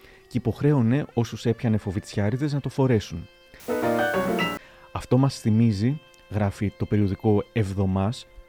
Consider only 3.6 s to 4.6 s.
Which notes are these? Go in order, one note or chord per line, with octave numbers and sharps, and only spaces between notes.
B3 D#4 A4 B4
A#2 D#4 F4 A#4 D5 D#5
D5 F#5 F#6 G6
C2 F#3 C#5 C#6
F#3 A3 A#3 E4 F4
A#1 E6 B6 E7 F7